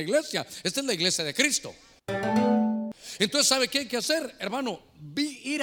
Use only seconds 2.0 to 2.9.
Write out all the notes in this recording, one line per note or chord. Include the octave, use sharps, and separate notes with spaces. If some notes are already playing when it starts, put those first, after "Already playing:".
G3
A3
B3